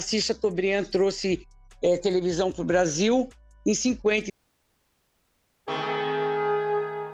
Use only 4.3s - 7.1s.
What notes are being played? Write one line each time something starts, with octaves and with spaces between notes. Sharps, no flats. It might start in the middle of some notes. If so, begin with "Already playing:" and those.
D#3 A3 C4 G#4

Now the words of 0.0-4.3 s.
Cissa Tobrian trouxe é, televisão para o Brasil em 50,